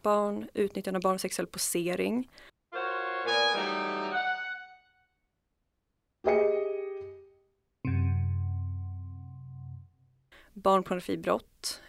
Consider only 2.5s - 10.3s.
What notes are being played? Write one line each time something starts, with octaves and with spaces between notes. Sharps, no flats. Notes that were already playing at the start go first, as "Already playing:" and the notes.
F4 F#4 A#4 C5 C#5
A#2 B3 A#4 D5 G#5
E3 F#3 G3 A3 D#4
F#5
G4 G#4 D#5 C#7
F#2 C3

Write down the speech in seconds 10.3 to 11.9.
barnpornografibrott